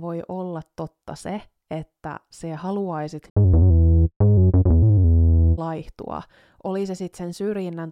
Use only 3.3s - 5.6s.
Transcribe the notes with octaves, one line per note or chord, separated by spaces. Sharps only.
G#2
F#2
E2
F#2
E2
G#2
F#2
F#2
F#2
E2
A2
G#2
F#2
E2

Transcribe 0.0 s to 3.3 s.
voi olla totta se, että se haluaisit